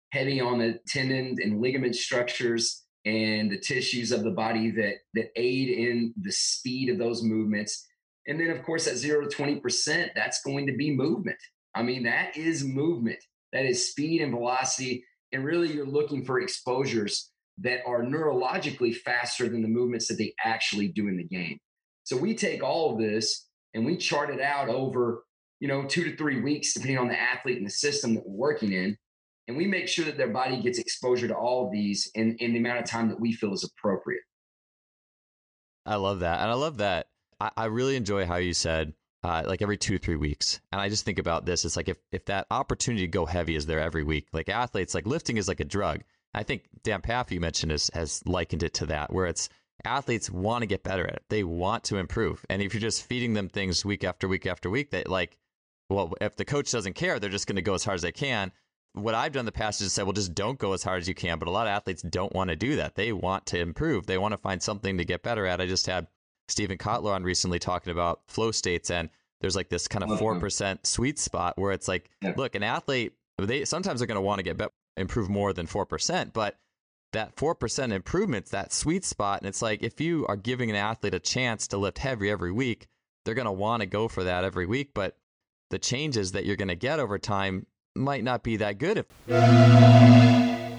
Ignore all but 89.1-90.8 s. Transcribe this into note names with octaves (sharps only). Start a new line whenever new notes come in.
A#2 B3 E5 F5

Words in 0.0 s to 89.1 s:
heavy on the tendon and ligament structures and the tissues of the body that that aid in the speed of those movements. And then, of course, at zero to 20%, that's going to be movement. I mean, that is movement. That is speed and velocity. And really, you're looking for exposures that are neurologically faster than the movements that they actually do in the game. So we take all of this and we chart it out over, you know, two to three weeks, depending on the athlete and the system that we're working in. And we make sure that their body gets exposure to all of these in, in the amount of time that we feel is appropriate. I love that. And I love that. I, I really enjoy how you said uh, like every two three weeks. And I just think about this. It's like if if that opportunity to go heavy is there every week, like athletes, like lifting is like a drug. I think Dan Pfaff you mentioned is, has likened it to that, where it's athletes want to get better at it. They want to improve. And if you're just feeding them things week after week after week, that like, well, if the coach doesn't care, they're just going to go as hard as they can. What I've done in the past is say, well, just don't go as hard as you can. But a lot of athletes don't want to do that. They want to improve. They want to find something to get better at. I just had Steven Kotler on recently talking about flow states and there's like this kind of 4% sweet spot where it's like, yeah. look, an athlete, they sometimes are going to want to get better, improve more than 4%, but that 4% improvement's that sweet spot. And it's like, if you are giving an athlete a chance to lift heavy every week, they're going to want to go for that every week. But the changes that you're going to get over time might not be that good if